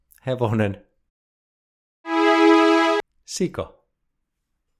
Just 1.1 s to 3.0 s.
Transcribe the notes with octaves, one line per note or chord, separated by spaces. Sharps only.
E4 G#4